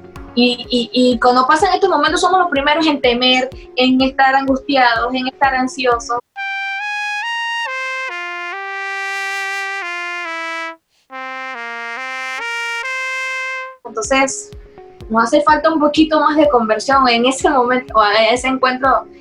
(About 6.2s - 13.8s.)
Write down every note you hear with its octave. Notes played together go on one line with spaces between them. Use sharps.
G5
G#5
A#5
C5
F4
G4
F4
E4
C4
A#3
C4
A#4
C5